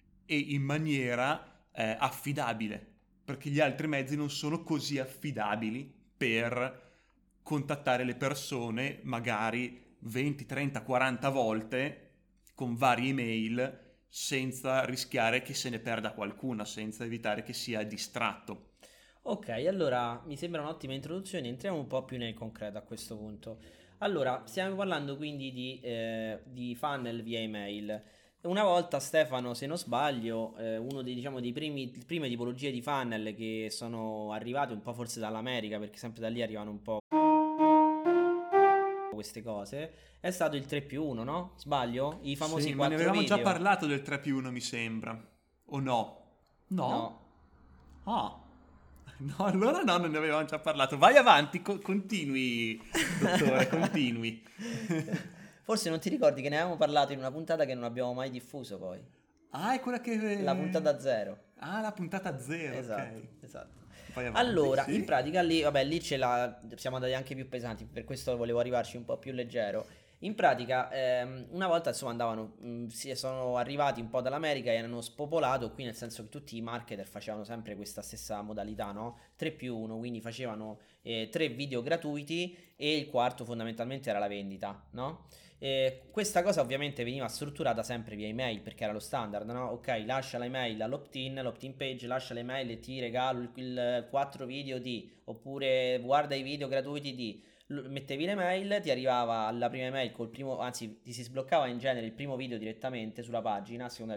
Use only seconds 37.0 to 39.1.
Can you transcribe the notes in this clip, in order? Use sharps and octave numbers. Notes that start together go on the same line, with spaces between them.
D#4
D#4
F4
G4